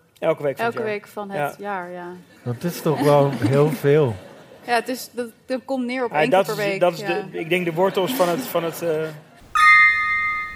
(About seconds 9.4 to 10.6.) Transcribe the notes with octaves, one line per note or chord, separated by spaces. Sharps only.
D#6 A6 A#6 C7